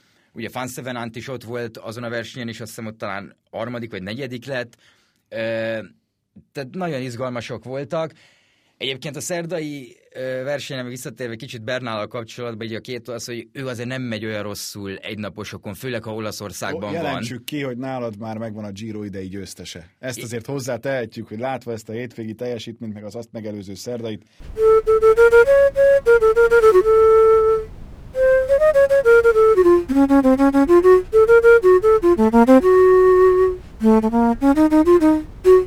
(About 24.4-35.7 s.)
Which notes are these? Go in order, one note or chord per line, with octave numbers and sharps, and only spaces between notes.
A4
A4
A4
A#4
A#4
C#5
C#5
A#4
A4
A#4
A#4
A4
F#4
A4
C5
C#5
D#5
C#5
C#5
A#4
A#4
A4
F#4
F4
C4
C#4
C#4
C4
C#4
C#4
F4
F#4
A4
A#4
A#4
F#4
A4
F4
A3
A#3
C4
F#4
A3
A3
A#3
C#4
D#4
D#4
F4
D#4
F#4